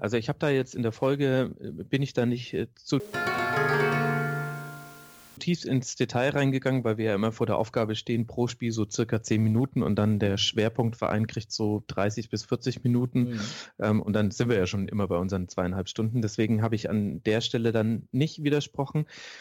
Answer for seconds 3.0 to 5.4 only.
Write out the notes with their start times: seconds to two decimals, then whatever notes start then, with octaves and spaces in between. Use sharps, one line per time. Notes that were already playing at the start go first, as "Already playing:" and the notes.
Already playing: G#3
3.13 B2 F4
3.27 F#4
3.34 B2 F4
3.53 D3 G#4
3.69 A#3 G4
3.80 F#4
3.91 D3 F4